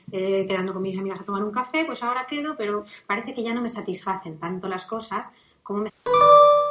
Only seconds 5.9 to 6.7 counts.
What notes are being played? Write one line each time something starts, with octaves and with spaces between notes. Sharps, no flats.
B4
D6
D5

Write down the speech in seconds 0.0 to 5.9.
eh, quedando con mis amigas a tomar un café, pues ahora quedo, pero parece que ya no me satisfacen tanto las cosas como me